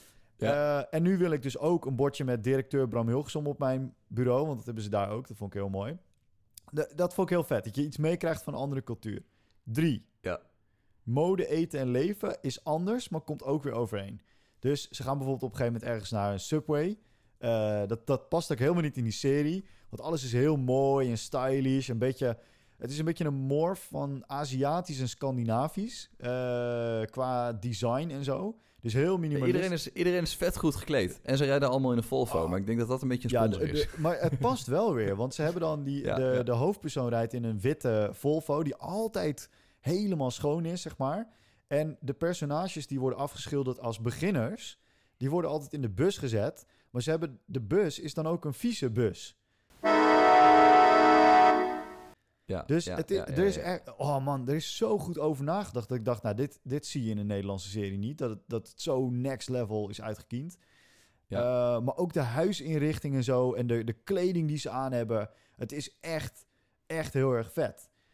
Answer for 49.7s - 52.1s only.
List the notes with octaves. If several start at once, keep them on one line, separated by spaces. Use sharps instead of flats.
G#3 B3 D#4 F#4 A4 E5